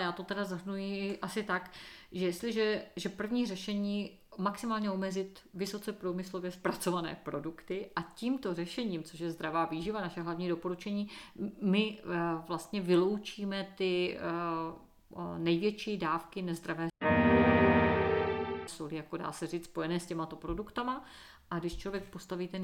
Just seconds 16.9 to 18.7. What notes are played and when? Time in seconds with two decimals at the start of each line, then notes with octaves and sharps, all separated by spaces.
17.01 E2 G2 D#3 A#3 B3 G4
17.69 G4 A4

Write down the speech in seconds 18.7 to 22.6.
soli, jako dá se říct, spojené s těmato produktama. A když člověk postaví ten